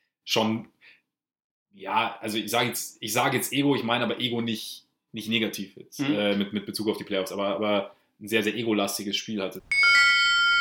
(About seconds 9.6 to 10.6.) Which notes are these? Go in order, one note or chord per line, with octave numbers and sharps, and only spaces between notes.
C#7
F6
B6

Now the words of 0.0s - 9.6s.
schon, ja, also ich sage jetzt, ich sage jetzt Ego, ich meine aber Ego nicht, nicht negativ jetzt, Mhm. äh, mit, mit Bezug auf die Playoffs, aber, aber ein sehr, sehr egolastiges Spiel hatte,